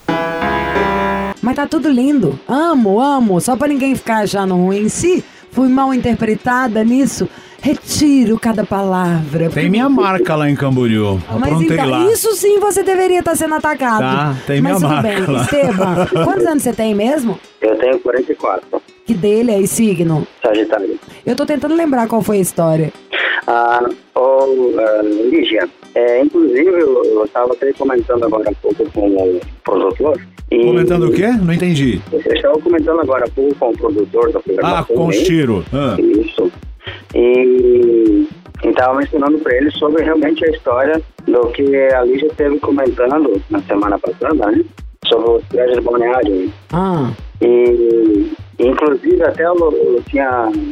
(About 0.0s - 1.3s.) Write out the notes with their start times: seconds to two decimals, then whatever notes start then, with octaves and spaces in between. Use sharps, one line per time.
0.08 E3
0.41 C#2
0.75 G3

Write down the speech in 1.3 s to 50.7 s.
Mas tá tudo lindo. Amo, amo. Só pra ninguém ficar achando ruim em si, fui mal interpretada nisso. Retiro cada palavra. Tem minha marca lá em Camboriú. Mas Aprontei então, lá. isso sim você deveria estar sendo atacado. Tá, tem Mas minha marca bem, lá. Esteban, quantos anos você tem mesmo? Eu tenho 44. Que dele é signo? Sagitário. Eu tô tentando lembrar qual foi a história. Ah, ô, ah, Lígia, é, inclusive eu estava até comentando agora há pouco com o produtor. E Comentando o quê? Não entendi. Eu estava comentando agora há pouco com o produtor da Ah, programação. com o. Chiro. Ah. Isso. E estava mencionando para ele sobre realmente a história do que a Lígia esteve comentando na semana passada, né? Sobre os prédios de balneário. Ah, E, inclusive, até eu, eu tinha